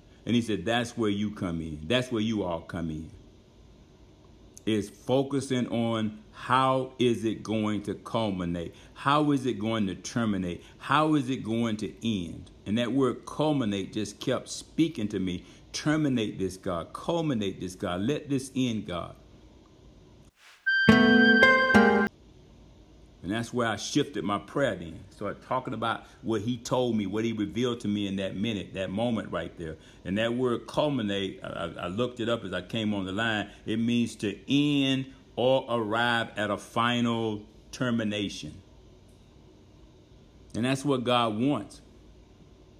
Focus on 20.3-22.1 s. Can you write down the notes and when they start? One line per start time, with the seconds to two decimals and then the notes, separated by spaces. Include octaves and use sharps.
20.67 G6
20.89 A3 B3
21.43 C5
21.74 G3 G#3 A#3